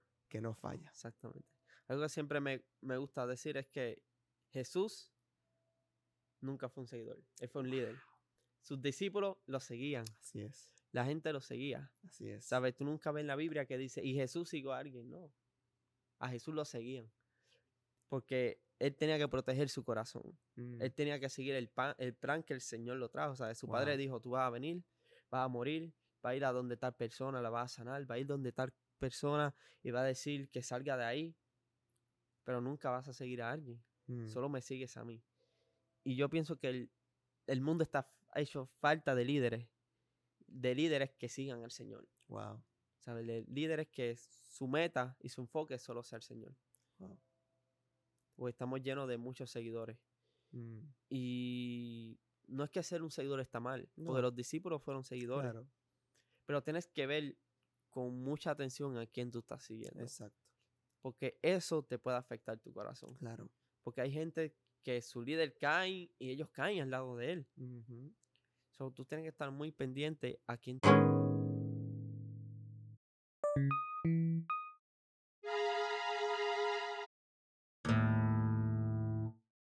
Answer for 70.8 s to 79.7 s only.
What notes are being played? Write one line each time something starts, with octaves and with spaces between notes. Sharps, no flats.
A2 D#3 G#3 B3 C#4
D5
C#3
D#6
E3
D#6
G#4 F5 A#5 B5
D#2 A2